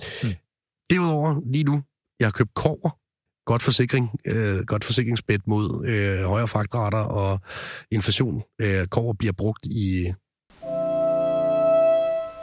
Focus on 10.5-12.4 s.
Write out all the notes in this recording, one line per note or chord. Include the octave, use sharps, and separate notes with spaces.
F2 D3 F3 C5 E5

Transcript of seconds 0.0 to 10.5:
Hmm. Derudover, lige nu, jeg har købt kover, godt forsikring, øh, godt forsikringsbed mod øh, højere fragtrater og inflation. Øh, kover bliver brugt i